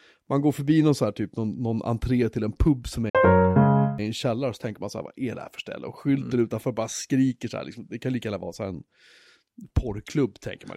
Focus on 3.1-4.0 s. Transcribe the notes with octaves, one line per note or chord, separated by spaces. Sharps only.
C5
F#2 A#4 C#5
C#3 G#3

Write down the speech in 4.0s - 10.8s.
i en källare, och så tänker man så här, vad är det här för ställe? Och skylten Mm. utanför bara skriker så här, liksom. det kan lika gärna vara så här en porrklubb, tänker man.